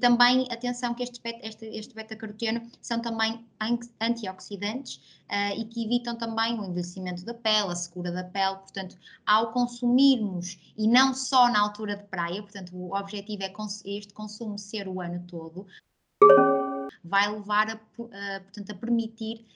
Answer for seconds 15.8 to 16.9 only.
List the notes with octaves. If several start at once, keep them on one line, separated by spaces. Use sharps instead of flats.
G#4
C#5
C#4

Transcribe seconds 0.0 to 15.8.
também, atenção que este, este, este beta-caroteno são também antioxidantes uh, e que evitam também o envelhecimento da pele, a secura da pele. Portanto, ao consumirmos, e não só na altura de praia, portanto, o objetivo é cons este consumo ser o ano todo,